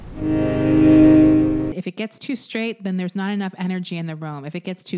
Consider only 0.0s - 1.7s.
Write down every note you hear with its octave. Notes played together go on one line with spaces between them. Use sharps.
G#2 C3 D#3